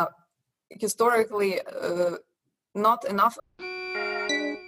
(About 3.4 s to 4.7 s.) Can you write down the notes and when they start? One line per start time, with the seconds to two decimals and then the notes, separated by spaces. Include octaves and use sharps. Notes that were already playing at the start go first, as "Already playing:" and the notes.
3.59 F#4 D7
3.95 G#3 F5 A#5
4.29 D4 B6